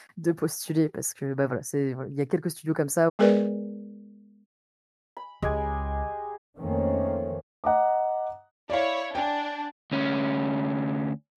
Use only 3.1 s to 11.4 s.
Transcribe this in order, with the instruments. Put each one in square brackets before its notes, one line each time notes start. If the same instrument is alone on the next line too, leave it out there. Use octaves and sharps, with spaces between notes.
[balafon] G#3 B3 G#4 A#4 B4 D5
[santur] B5
[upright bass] C#2 [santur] G#3 G4 G#5
[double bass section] F2 D#3 A3 A#3 C4 C#4
[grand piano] D#5 F#5 A#5 D6
[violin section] E4 C#5 [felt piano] D5 F5
[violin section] D4 [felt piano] G5 G#5
[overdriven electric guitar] D2 C#4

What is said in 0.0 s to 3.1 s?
de postuler parce que, bah, voilà, c'est voilà, il y a quelques studios comme ça